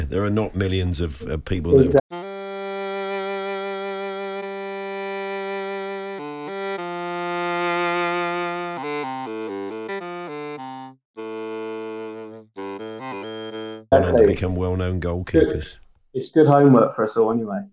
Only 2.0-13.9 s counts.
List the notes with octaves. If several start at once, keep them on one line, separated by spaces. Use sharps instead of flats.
F3
G3
G3
D3
G3
F3
C3
D3
C3
A2
G2
A2
G3
F3
D3
C3
A2
G2
A2
C3
G2
A2
A2